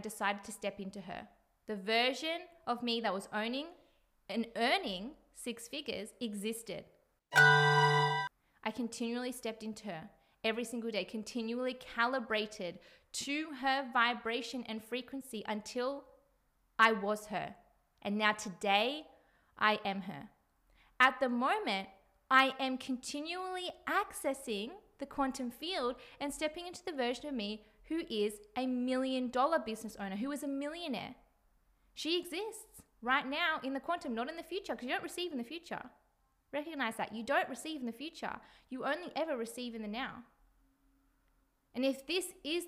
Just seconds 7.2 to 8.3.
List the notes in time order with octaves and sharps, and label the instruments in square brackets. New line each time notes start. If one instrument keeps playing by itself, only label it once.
[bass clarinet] D3 [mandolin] G5 F#6 [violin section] B5 [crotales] G6